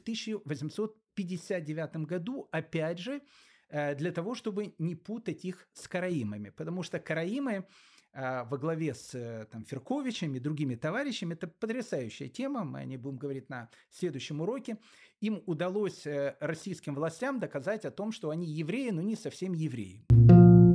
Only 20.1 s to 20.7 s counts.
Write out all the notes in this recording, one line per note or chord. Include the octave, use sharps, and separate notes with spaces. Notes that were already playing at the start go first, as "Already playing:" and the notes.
Already playing: C2 A#2
F3